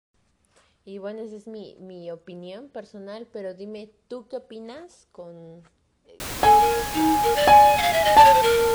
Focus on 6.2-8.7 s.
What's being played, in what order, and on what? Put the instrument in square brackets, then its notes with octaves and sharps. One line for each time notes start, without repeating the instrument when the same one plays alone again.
[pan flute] A4 [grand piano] G#5
[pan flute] A#4
D#4
A#4
D5
[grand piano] G#5
[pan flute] F#5
F5
E5
D#5
[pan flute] D5 [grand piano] A5
[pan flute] C#5
C5
A#4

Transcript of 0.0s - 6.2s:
Y bueno, esa es mi, mi opinión personal, pero dime, ¿tú qué opinas con